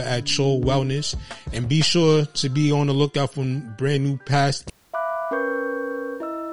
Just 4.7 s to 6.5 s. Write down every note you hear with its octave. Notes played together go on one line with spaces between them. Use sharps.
E5 F5 B5 D6 F#6
C#4 A#4 B4 C#6 G6
E4 D#5 E6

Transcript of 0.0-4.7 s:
at Show Wellness, and be sure to be on the lookout for brand new past